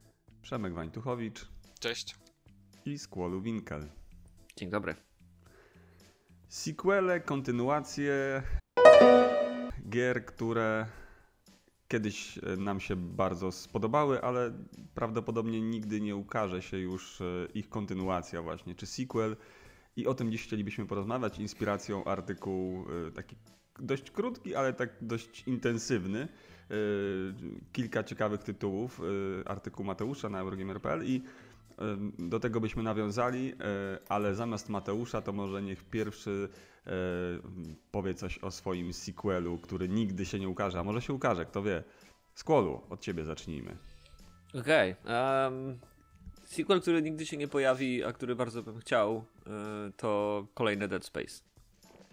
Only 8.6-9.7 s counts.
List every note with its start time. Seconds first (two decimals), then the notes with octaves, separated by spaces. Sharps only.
8.77 B4
8.85 D#5
8.93 D5
9.01 B3